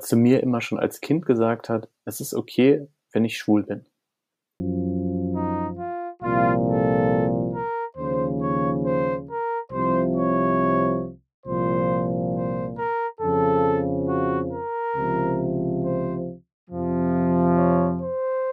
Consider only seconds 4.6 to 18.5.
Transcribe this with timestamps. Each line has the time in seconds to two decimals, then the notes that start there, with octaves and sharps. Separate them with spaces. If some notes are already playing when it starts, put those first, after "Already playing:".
Already playing: F#2 F3
5.35 D#4
5.79 F4
6.23 C2 A#2 F3 F4
6.67 A4
7.53 A#4
7.97 D#2 C#3 F3 C5
8.41 C#5
8.85 C5
9.28 A#4
9.72 C2 C3 F3 C5
10.15 C#5
11.46 C2 A#2 F3 C5
12.34 C5
12.77 A#4
13.21 F2 C#3 F3 A4
14.09 F#4
14.52 A#4
14.96 C#2 C3 F3
15.84 C5
16.70 F2 C3 F3
17.58 C#5
18.02 C5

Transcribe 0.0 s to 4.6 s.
zu mir immer schon als Kind gesagt hat, es ist okay, wenn ich schwul bin.